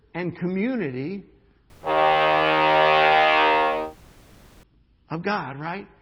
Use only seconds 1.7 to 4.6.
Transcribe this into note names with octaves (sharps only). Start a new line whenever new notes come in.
D#2 D#3